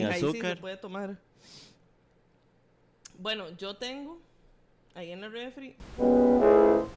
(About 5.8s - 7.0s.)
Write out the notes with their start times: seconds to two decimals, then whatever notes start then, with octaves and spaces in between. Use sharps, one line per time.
5.99 F#2 A#2 G3 G#3 B3
6.39 C#2 A2 C#3 E4 G#4 C5